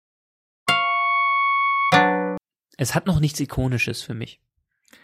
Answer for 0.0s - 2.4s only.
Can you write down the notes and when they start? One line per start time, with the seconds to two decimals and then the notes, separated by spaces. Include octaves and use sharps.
0.68 F5 C#6
1.92 F#3 D4 B4